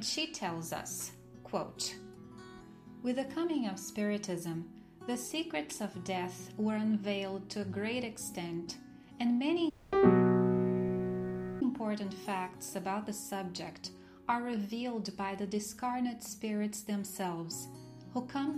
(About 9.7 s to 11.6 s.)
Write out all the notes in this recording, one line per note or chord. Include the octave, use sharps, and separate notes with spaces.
G4
B2 F#3 F#4